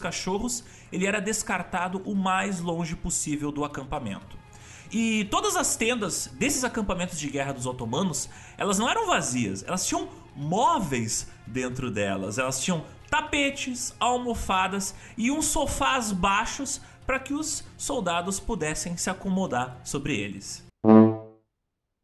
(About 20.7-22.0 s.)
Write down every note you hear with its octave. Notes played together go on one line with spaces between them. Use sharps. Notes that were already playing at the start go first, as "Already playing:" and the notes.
A2